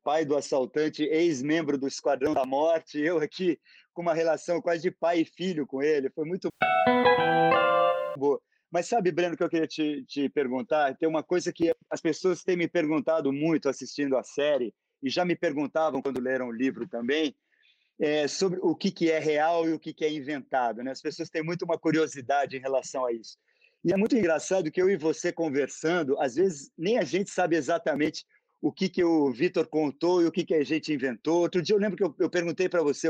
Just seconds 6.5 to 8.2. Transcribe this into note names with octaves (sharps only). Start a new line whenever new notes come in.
E5 F#5
B3
B4 G#5
E3 G5
C5 D5 F5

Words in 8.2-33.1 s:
boa. Mas sabe, Breno, que eu queria te, te perguntar? Tem uma coisa que as pessoas têm me perguntado muito assistindo a série, e já me perguntavam quando leram o livro também, é, sobre o que, que é real e o que, que é inventado. Né? As pessoas têm muito uma curiosidade em relação a isso. E é muito engraçado que eu e você conversando, às vezes nem a gente sabe exatamente o que, que o Vitor contou e o que, que a gente inventou. Outro dia eu lembro que eu, eu perguntei para você,